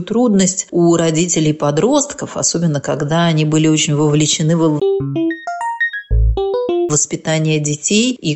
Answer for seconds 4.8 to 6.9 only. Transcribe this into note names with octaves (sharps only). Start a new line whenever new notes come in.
G4
C#3
E4
A#6
F5
A#5
A#6
G#6
A1
G4
B4
F4